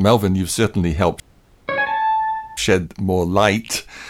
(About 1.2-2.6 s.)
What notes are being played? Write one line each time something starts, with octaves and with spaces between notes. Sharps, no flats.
C#5
G#5
A5